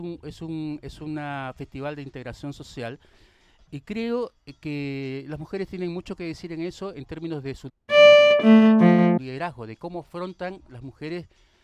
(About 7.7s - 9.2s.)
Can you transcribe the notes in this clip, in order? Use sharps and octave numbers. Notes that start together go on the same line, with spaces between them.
D5
A3
F3